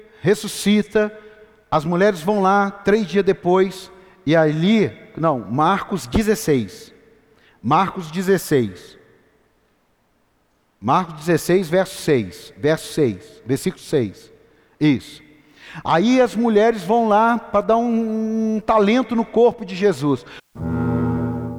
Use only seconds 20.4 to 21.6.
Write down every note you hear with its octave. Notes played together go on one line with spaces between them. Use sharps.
E2 A#2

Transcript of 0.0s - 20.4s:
ressuscita, as mulheres vão lá três dias depois e ali, não, Marcos 16. Marcos 16. Marcos 16, verso 6, verso 6, versículo 6. Isso. Aí as mulheres vão lá para dar um, um, talento no corpo de Jesus.